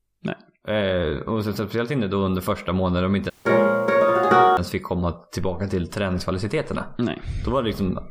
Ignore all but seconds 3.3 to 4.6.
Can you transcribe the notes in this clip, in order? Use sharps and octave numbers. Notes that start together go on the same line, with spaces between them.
A#2 F3 G#3 A#4 C#5
A#4 C#5
D#4
F4
F#4
G#4
F#4 A#4